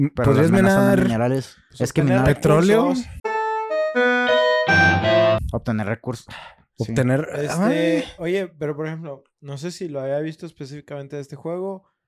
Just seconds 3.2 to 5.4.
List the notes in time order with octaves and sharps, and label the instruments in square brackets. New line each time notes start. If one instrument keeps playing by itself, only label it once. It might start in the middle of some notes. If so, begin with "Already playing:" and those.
[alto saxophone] A4
D#5
B3
[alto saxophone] B4 [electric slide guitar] D#5
[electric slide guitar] F#2 E3 F3 [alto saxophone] G5
[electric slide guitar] A2 E5 [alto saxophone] F3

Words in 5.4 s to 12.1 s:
obtener recursos. Sí. obtener... Este, oye, pero por ejemplo, no sé si lo había visto específicamente de este juego.